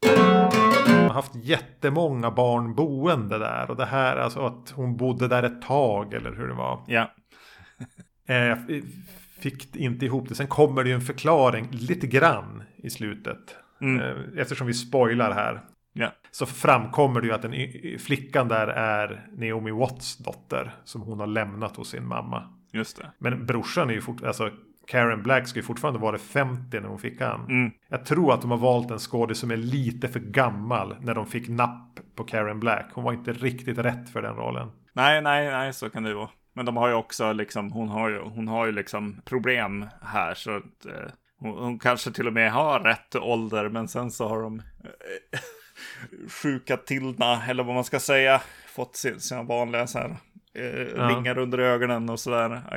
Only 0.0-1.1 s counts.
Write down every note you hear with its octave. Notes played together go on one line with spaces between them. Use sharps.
G#2 C#4 A4
E2 F#3 A3
A2 A3
C#4 C#5
A#2 F3 G#3